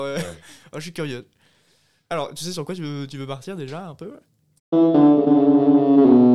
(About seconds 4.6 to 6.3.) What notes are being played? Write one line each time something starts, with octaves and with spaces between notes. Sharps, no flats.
E3
D3
C#3
D3
C#3
D3
C#3
D3
C#3
C#3
B2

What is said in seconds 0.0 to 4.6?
euh, Ouais. oh, je suis curieux. Alors, tu sais sur quoi tu veux, tu veux partir déjà un peu?